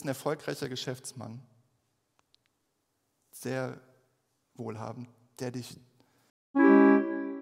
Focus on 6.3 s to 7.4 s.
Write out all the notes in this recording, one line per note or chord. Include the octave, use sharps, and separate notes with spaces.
G#3 C#4 E4 G4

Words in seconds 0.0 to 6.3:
ein erfolgreicher Geschäftsmann, sehr wohlhabend, der dich